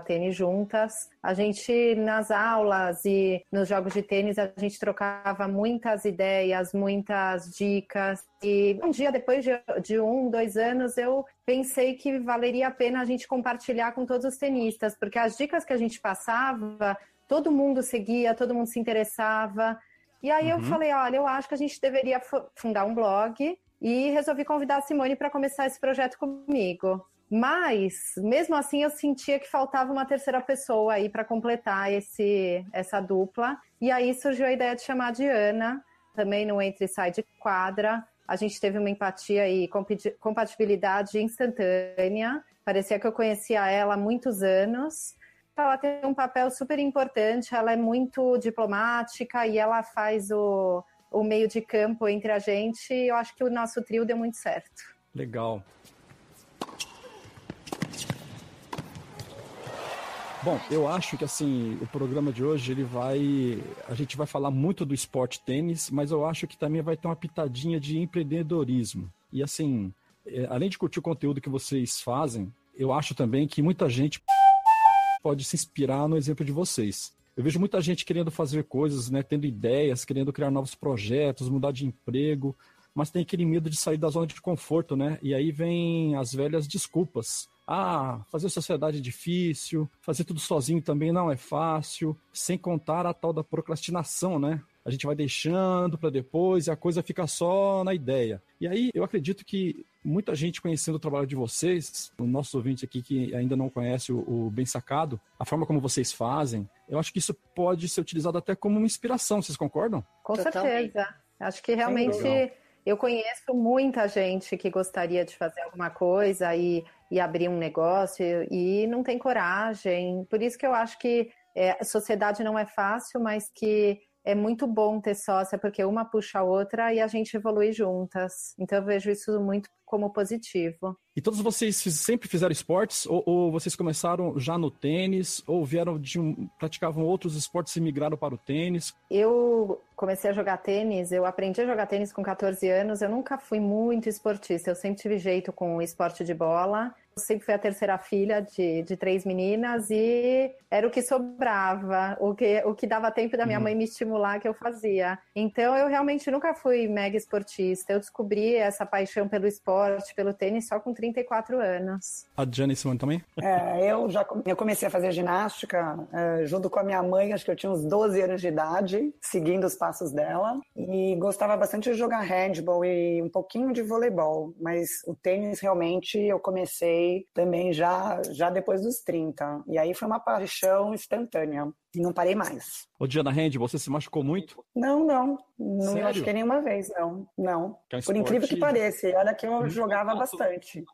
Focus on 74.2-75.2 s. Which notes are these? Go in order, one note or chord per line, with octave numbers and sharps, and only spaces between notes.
G5
A5
G5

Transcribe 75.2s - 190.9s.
pode se inspirar no exemplo de vocês. Eu vejo muita gente querendo fazer coisas, né, tendo ideias, querendo criar novos projetos, mudar de emprego, mas tem aquele medo de sair da zona de conforto, né? E aí vem as velhas desculpas. Ah, fazer sociedade é difícil, fazer tudo sozinho também não é fácil, sem contar a tal da procrastinação, né? A gente vai deixando para depois e a coisa fica só na ideia. E aí eu acredito que muita gente conhecendo o trabalho de vocês, o nosso ouvinte aqui que ainda não conhece o, o, Bem Sacado, a forma como vocês fazem, eu acho que isso pode ser utilizado até como uma inspiração, vocês concordam? Com Totalmente. certeza. Acho que realmente eu conheço muita gente que gostaria de fazer alguma coisa e, e abrir um negócio e, e não tem coragem. Por isso que eu acho que é, a sociedade não é fácil, mas que é muito bom ter sócia, porque uma puxa a outra e a gente evolui juntas. Então eu vejo isso muito como positivo. E todos vocês sempre fizeram esportes? Ou, ou vocês começaram já no tênis? Ou vieram de um. praticavam outros esportes e migraram para o tênis? Eu comecei a jogar tênis, eu aprendi a jogar tênis com 14 anos. Eu nunca fui muito esportista, eu sempre tive jeito com o esporte de bola. Eu sempre fui a terceira filha de, de três meninas e era o que sobrava, o que, o que dava tempo da minha uhum. mãe me estimular que eu fazia. Então eu realmente nunca fui mega esportista. Eu descobri essa paixão pelo esporte, pelo tênis, só com 34 anos. A Jane Simone também? É, eu já eu comecei a fazer ginástica é, junto com a minha mãe, acho que eu tinha uns 12 anos de idade, seguindo os passos dela. E gostava bastante de jogar handball e um pouquinho de voleibol. Mas o tênis realmente eu comecei também já, já depois dos 30. E aí foi uma paixão instantânea. E não parei mais. Ô, Diana Hand, você se machucou muito? Não, não. Não Sério? me machuquei nenhuma vez, não. Não. É um Por incrível que pareça. Olha que eu jogava bastante.